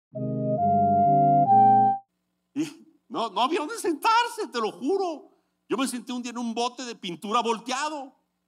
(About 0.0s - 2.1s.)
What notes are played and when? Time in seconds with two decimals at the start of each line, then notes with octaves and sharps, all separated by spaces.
0.15 C3 D#3 G#3 D#5
0.58 G2 D3 G#3 F5
1.03 D3 G3 C4
1.46 A#2 G#3 C4 G5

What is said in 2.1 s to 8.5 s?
no, no había dónde sentarse, te lo juro. Yo me senté un día en un bote de pintura volteado.